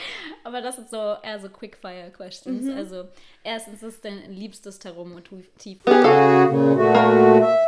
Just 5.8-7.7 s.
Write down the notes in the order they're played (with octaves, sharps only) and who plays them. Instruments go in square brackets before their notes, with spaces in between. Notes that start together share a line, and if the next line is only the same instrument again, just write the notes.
[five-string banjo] B3 G#4 [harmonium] G4
[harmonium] C#3 F#4 G#4 [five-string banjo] A4 F5
[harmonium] A#2 C#3
A#2 A3 F#4
[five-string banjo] A#3
[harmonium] E5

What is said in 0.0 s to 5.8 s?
Aber das sind so eher so Quickfire-Questions. Mhm. Also, erstens ist dein liebstes Tarot-Motiv.